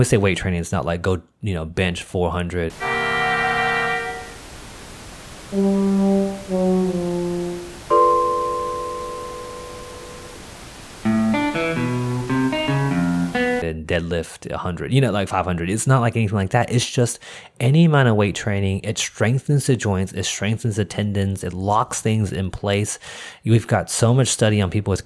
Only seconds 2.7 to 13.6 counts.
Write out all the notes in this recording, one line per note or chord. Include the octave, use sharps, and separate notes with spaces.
C3 E3 A#3 G4 A#4 F#5
G3
F#3
F3
F4 A4 B4 D5 C6
A2
D4
E3
B2
C3
D#4
C#3
F2
B3